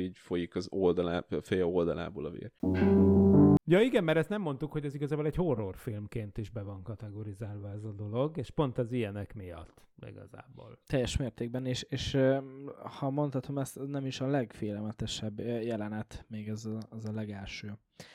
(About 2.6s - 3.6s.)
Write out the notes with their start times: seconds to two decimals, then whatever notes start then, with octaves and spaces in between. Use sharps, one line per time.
2.63 F#2
2.81 G3
2.98 F#2
3.16 G3
3.33 D3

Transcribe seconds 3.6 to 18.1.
Ja igen, mert ezt nem mondtuk, hogy ez igazából egy horrorfilmként is be van kategorizálva ez a dolog, és pont az ilyenek miatt igazából. Teljes mértékben, és, és ha mondhatom, ezt nem is a legfélelmetesebb ö, jelenet, még ez a, az a legelső.